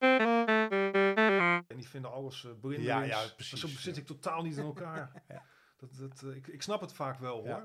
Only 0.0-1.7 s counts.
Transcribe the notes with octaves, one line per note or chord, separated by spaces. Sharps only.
C4
A3
A#3
A3
G3
G3
A3
G3
F3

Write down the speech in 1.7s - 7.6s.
En die vinden alles uh, Ja, ja, precies, zo zit ja. ik totaal niet in elkaar. Ja. dat, dat, eh, ik, ik snap het vaak wel hoor, Ja.